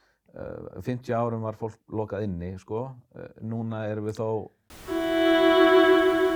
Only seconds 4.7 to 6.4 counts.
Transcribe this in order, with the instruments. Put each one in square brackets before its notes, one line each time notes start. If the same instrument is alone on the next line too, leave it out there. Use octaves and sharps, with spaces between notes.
[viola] E4 F#4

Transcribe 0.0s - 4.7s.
50 árum var fólk lokað inni, sko, uh, núna erum við þó